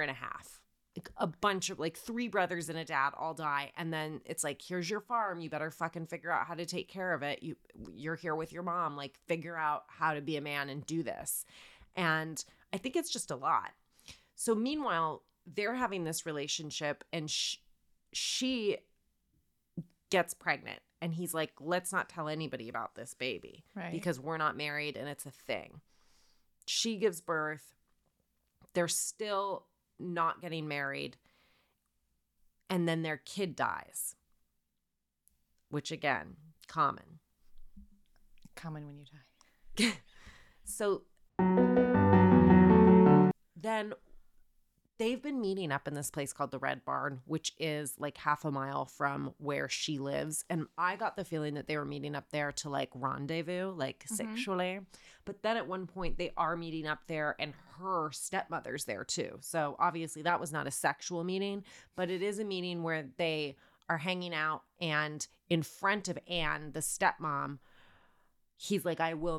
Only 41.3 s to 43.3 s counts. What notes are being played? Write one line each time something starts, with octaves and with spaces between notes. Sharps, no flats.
F#3
B3
B3
G2
F#3
E2
F#3
A3
F#3
D3